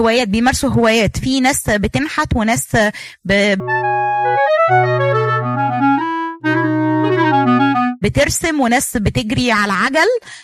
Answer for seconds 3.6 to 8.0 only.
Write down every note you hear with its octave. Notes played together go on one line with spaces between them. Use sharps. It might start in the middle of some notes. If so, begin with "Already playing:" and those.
Already playing: B2
A5
G#5
B4
C#5
D#5
E5
B2 F#5
D#5
C#5
A4
A4
B3
C#4
B3
C#4
D#4
E4
B2 D#4
E4
D#4
G#4
F#4
E4
D#4
C#4
B3
C#4
B3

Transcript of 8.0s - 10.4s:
بترسم وناس بتجري على عجل